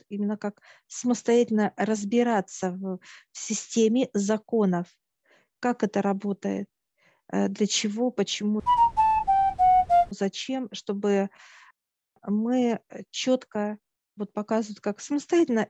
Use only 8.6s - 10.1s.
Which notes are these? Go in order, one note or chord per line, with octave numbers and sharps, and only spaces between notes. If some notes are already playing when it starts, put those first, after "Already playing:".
B5
A#5
A5
G5
F#5
F5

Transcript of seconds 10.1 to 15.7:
зачем, чтобы мы четко вот показывают, как самостоятельно